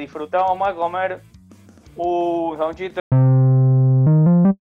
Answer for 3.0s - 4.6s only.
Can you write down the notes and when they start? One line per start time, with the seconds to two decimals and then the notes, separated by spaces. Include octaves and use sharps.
3.12 C3
4.06 D#3
4.26 F3
4.45 G3